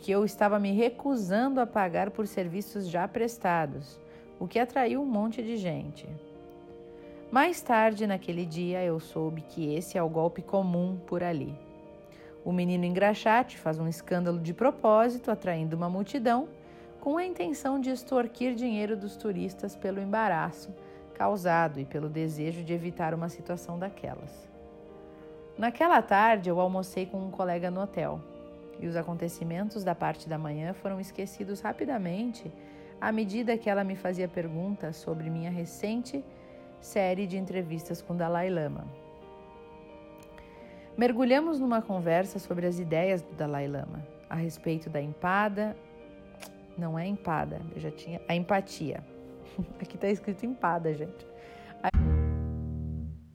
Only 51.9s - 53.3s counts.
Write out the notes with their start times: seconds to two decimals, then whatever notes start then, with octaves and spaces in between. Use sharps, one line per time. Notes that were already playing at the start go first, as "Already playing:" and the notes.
51.94 D#2 A#2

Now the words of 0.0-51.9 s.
que eu estava me recusando a pagar por serviços já prestados, o que atraiu um monte de gente. Mais tarde naquele dia eu soube que esse é o golpe comum por ali. O menino engraxate faz um escândalo de propósito, atraindo uma multidão, com a intenção de extorquir dinheiro dos turistas pelo embaraço causado e pelo desejo de evitar uma situação daquelas. Naquela tarde, eu almocei com um colega no hotel e os acontecimentos da parte da manhã foram esquecidos rapidamente à medida que ela me fazia perguntas sobre minha recente série de entrevistas com Dalai Lama. Mergulhamos numa conversa sobre as ideias do Dalai Lama a respeito da empada. Não é empada, eu já tinha. A empatia. Aqui está escrito empada, gente. A